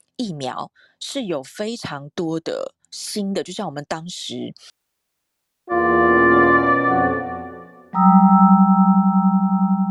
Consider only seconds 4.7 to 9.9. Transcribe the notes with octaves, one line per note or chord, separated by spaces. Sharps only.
E2 A#3 F4 D5
B2 B3 C#4
F2 F#4
F#3 G3 G5 A#5 D#6 E6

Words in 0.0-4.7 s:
疫苗是有非常多的新的，就像我们当时